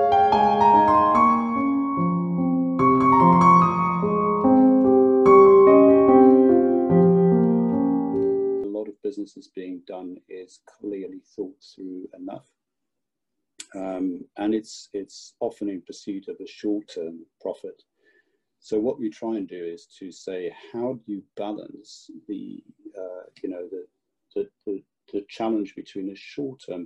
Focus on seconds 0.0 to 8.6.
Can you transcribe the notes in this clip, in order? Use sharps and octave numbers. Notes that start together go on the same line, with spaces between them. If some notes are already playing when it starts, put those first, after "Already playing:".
Already playing: G#4 C#5 F5
G5
G#3 G#5
A#5
D#4
C6
A#3 C#6
C#4
F3
C4
C3 C#6
C#6
A#5
F3 C6
C6
C#6
F3 D#6
G#3
C4
G4
G3 C#6
C6
C#4 D#5
G4
C4 G4
F4
F3 G4
A#3
C#4
G4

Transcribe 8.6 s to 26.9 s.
lot of business is being done is clearly thought through enough. Um, and it's it's often in pursuit of a short-term profit. So what we try and do is to say, how do you balance the uh, you know the, the, the the challenge between a short-term